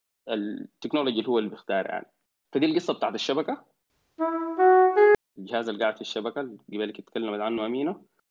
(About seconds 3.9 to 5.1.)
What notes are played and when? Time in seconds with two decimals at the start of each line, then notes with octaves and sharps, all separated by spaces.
4.20 E4
4.58 F#4
4.97 G#4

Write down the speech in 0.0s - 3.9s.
ال technology اللي هو اللي بيختار يعني. فدي القصة بتاعت الشبكة.